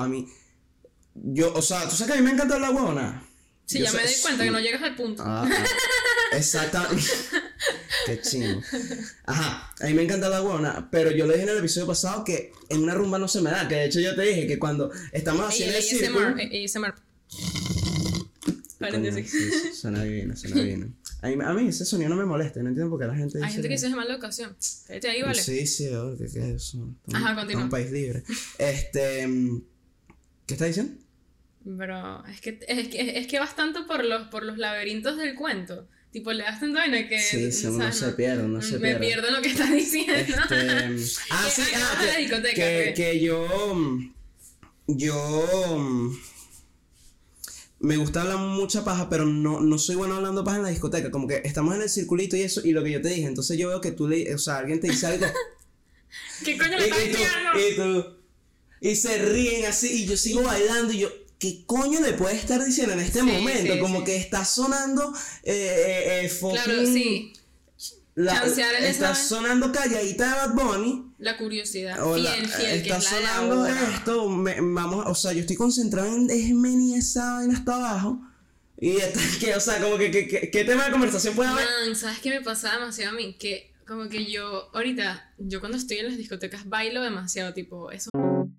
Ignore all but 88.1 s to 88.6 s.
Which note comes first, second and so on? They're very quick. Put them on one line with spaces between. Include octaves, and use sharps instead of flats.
C#3 C4 F#3